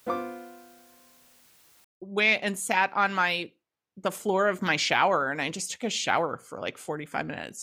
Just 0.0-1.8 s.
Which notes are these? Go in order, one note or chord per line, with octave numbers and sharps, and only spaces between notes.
B3 F4 C5 D6